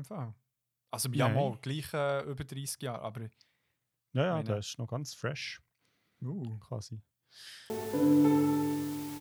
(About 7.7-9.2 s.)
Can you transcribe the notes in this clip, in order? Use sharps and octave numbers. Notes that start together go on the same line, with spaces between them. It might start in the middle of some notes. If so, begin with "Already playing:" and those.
Already playing: A3 F#4 A4
D3 B4
A4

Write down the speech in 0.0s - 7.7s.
Fall. Also, ja, mal, gleich äh, über 30 Jahre, aber. Ja, ja, Meine- der ist noch ganz fresh, Uh. quasi.